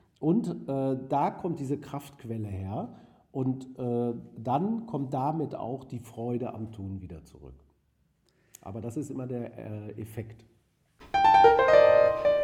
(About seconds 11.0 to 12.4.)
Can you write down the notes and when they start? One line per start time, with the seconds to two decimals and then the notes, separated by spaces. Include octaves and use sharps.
11.14 G5
11.24 A5
11.34 G5
11.44 A#4
11.59 C5
11.68 D#5
11.73 D5
12.25 D5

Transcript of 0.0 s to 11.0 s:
Und äh, da kommt diese Kraftquelle her und äh, dann kommt damit auch die Freude am Tun wieder zurück. Aber das ist immer der äh, Effekt.